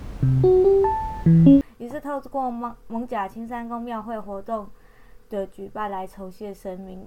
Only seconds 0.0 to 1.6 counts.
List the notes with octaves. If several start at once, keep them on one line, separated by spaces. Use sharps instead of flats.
C3
F#4
G4
A5
E3
C#4